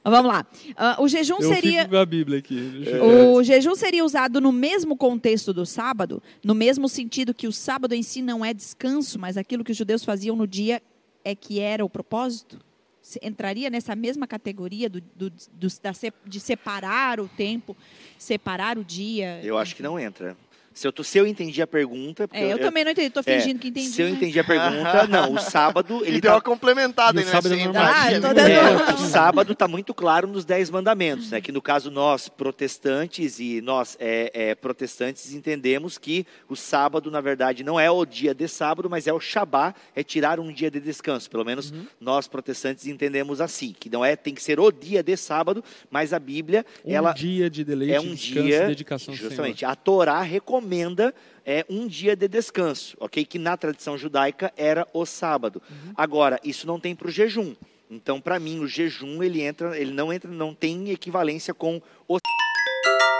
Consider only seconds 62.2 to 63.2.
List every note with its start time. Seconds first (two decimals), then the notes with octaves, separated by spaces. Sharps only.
62.25 A#5 E7
62.39 B5 A6
62.55 G#6 B6
62.67 C5
62.83 G4 E5 E6 F6 B6 F7
63.00 A#5 D6 F6 A#6 B6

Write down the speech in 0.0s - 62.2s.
Vamos lá. Ah, o jejum Eu seria. fico com a Bíblia aqui. Deixa eu- O jejum seria usado no mesmo contexto do sábado, no mesmo sentido que o sábado em si não é descanso, mas aquilo que os judeus faziam no dia é que era o propósito? Entraria nessa mesma categoria do, do- do- da de separar o tempo, separar o dia? Eu acho que não entra. Se eu, tô- se eu entendi a pergunta. É, eu, também não entendi, estou é, fingindo que entendi. Se eu né? entendi a pergunta, não. O sábado, Ele deu tá uma complementada né? sábado é Assim, entraria Ah, eu É, o sábado está muito claro nos dez mandamentos, né? Que no caso nós protestantes e nós é, é, protestantes entendemos que o sábado na verdade não é o dia de sábado, mas é o Shabá, é tirar um dia de descanso. Pelo menos Uhum. nós protestantes entendemos assim, que não é tem que ser o dia de sábado, mas a Bíblia Um ela dia de deleite, é um descanso dia e dedicação justamente a Torá recomenda é um dia de descanso, ok? Que na tradição judaica era o sábado. Uhum. Agora isso não tem para o jejum. Então, para mim, o jejum ele entra, ele não entra, não tem equivalência com o